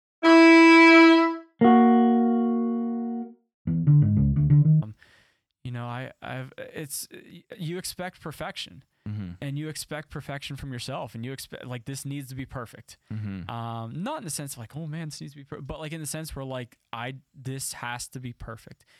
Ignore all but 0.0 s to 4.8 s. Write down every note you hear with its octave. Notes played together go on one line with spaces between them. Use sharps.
E4
A#3 F#4
E2
D3
G#2
C#2
D2
D3
D#3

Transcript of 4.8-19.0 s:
um, you know, I I've it's you expect perfection, hmm and you expect perfection from yourself, and you expect like this needs to be perfect. hmm Um, not in the sense of like, oh man, this needs to be, per-, but like in the sense where like I this has to be perfect.